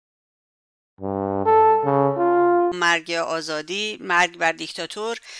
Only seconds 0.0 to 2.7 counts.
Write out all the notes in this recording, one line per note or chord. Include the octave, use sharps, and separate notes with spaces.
G2
A4
C#3
F4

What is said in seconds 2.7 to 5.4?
مرگ آزادی مرگ بر دیکتاتور.